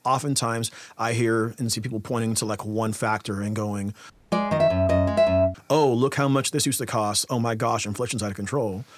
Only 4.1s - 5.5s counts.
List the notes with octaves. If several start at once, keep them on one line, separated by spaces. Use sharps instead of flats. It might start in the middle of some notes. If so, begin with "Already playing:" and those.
G#3 D5
D#3 D#5
E5
F#2
F#2 D#5
G#3
E5
F#2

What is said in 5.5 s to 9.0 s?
"Oh, look how much this used to cost. Oh my gosh, inflation's out of control."